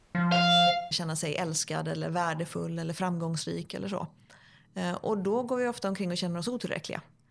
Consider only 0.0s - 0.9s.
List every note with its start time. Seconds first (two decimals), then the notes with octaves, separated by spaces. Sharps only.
0.15 F3
0.32 F5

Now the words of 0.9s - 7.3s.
känna sig älskad eller värdefull eller framgångsrik eller så. Eh, och då går vi ofta omkring och känner oss otillräckliga.